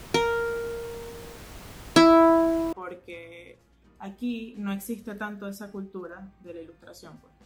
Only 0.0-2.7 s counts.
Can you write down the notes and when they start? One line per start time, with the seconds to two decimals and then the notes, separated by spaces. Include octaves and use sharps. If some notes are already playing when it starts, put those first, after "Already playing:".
0.14 A#4
1.96 E4